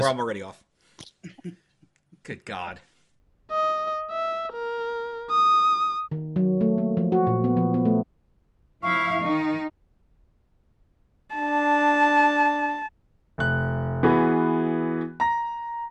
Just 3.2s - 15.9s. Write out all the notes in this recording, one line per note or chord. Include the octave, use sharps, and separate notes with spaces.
D#5
E5
A#4
D#6
D#3
F#3
A3
A#3
F3
F#4
A#2
B3
F3
B3
A3
F3 E4 F5 C#6
D#3 D#4
D4 A5
F1 F#6
E3 B3 F#4 G#4
A#5 A#6